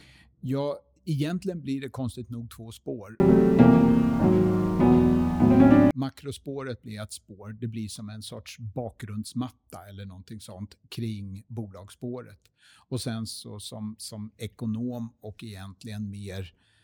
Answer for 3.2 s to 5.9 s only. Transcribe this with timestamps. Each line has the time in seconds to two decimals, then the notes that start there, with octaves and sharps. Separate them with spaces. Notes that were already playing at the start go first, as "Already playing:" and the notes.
Already playing: F2 C3 E3 F#3 G3
3.29 A3
3.59 F2 C3 E3 A#3
4.20 G#2 D#3 F#3
4.79 E2 B2 F#3 B3
5.40 A2 F#3 B3
5.50 C4
5.60 C#4
5.71 D4